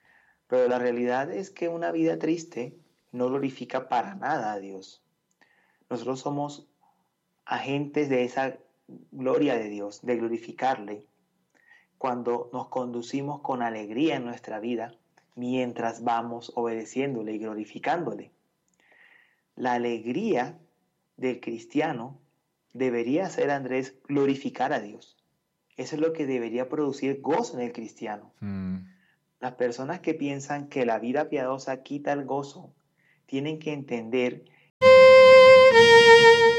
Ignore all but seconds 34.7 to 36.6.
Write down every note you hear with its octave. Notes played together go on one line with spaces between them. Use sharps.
C5
A#4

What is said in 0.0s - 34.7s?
Pero la realidad es que una vida triste no glorifica para nada a Dios. Nosotros somos agentes de esa gloria de Dios, de glorificarle, cuando nos conducimos con alegría en nuestra vida mientras vamos obedeciéndole y glorificándole. La alegría del cristiano debería ser, Andrés, glorificar a Dios. Eso es lo que debería producir gozo en el cristiano. Mm. Las personas que piensan que la vida piadosa quita el gozo, tienen que entender